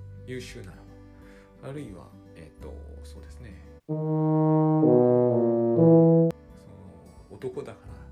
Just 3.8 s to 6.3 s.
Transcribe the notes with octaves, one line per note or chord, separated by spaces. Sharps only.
D#3
B2
A#2
E3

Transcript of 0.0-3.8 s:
優秀なら。ばあるいはえっ、とそうですね。